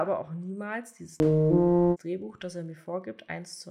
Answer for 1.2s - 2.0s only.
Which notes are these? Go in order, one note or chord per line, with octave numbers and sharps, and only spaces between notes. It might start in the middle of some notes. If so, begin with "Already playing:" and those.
Already playing: D#3
F3